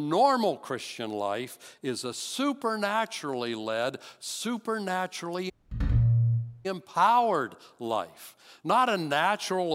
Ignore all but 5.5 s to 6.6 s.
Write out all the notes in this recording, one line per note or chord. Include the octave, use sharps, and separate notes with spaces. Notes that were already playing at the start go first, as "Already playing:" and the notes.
B2
C#3
A#2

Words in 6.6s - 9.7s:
empowered life, not a natural